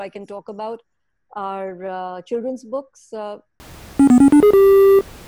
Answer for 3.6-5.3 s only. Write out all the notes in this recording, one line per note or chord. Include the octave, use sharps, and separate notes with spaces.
C#4
B3
C#4
D4
G#4
G4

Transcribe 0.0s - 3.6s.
I can talk about are uh, children's books, uh,